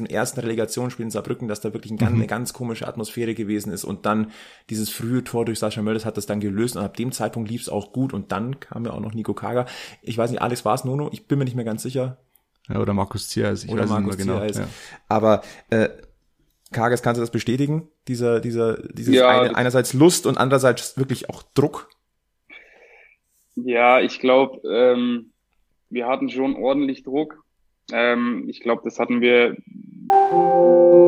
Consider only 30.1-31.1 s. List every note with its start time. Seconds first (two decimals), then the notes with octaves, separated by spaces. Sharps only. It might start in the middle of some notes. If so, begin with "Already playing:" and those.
Already playing: G4
30.31 F3
30.62 B3
30.92 F3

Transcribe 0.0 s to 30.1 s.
ersten Relegationsspiel in Saarbrücken, dass da wirklich ein, mhm. eine ganz komische Atmosphäre gewesen ist. Und dann dieses frühe Tor durch Sascha Mölders hat das dann gelöst und ab dem Zeitpunkt lief es auch gut. Und dann kam ja auch noch Nico Kaga. Ich weiß nicht, Alex, war es Nono? Ich bin mir nicht mehr ganz sicher. Ja, oder Markus Ziereis, ich oder weiß Markus nicht mehr genau. Ja. Aber äh, Kages, kannst du das bestätigen? Dieser, dieser, dieses ja, eine, einerseits Lust und andererseits wirklich auch Druck? Ja, ich glaube, ähm, wir hatten schon ordentlich Druck. Ähm, ich glaube, das hatten wir